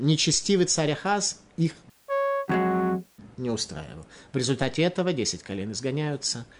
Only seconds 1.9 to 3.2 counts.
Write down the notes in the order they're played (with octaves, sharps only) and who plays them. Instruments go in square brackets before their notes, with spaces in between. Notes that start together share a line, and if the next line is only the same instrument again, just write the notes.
[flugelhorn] C#5
[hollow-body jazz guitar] F2 F#3 G#3 [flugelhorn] F#4